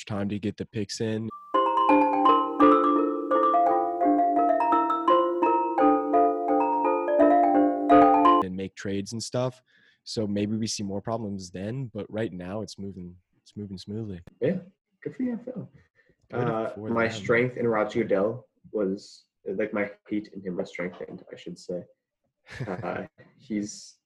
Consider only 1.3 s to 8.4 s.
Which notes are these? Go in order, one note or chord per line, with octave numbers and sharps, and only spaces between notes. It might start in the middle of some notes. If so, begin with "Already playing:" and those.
Already playing: D6
E4 G4 C5 C6
A#5
C6
D4 G4 C5 A5
A5
G5
E4 A#4 C6
D4 F4 A4 C5 D6
E6
D6
E4 A#4
E4 A4 C5 D6
D6
F5
F4 A4 C5 G5
D4 G4 C5 F5
F5
E4 A#4 F5
E5
A#5
E4 A#4 E6
E6
F4 C5 C6
E4 A#4 A#5
D4 A4 C5 G5
F4 A4 C5 F5
D4 A4 C5 G5
A#5
A#5
F4 A4 C5 A5
D5
D4 F4 A#4 E5
F5
G5
D4 G4 C5
D4 A4 C5 F5
G5
A5
F4 C6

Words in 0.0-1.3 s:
time to get the picks in